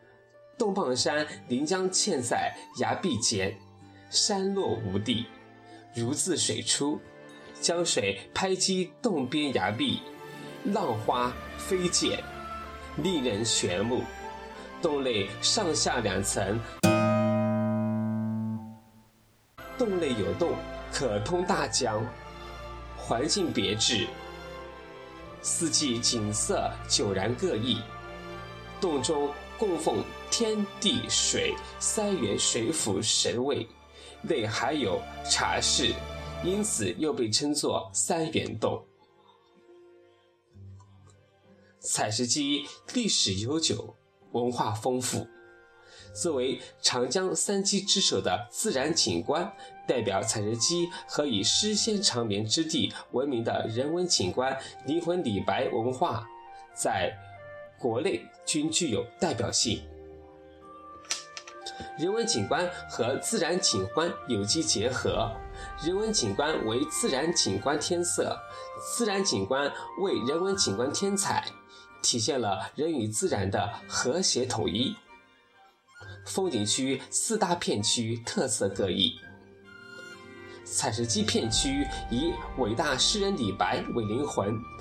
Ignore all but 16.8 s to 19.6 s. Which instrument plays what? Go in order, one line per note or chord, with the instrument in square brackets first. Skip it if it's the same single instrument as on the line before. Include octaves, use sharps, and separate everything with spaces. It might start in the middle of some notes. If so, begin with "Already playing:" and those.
[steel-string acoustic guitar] A2 D#5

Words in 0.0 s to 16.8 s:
洞傍山临江嵌在崖壁间，山落无地，如自水出。江水拍击洞边崖壁，浪花飞溅，令人炫目。洞内上下两层，